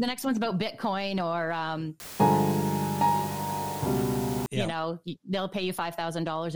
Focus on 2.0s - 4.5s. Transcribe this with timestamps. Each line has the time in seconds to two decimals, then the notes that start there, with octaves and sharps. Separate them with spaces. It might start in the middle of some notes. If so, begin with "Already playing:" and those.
2.20 G2 D3 F3 G#3 G#5 A#5
3.01 G#5 A#5
3.82 C#2 B2 G3